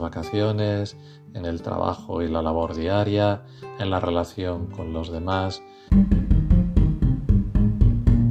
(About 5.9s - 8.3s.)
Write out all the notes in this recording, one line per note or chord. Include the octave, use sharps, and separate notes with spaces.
G3
F3
D#3
F3
D#3
C3
G2
G#2
A#2
A#2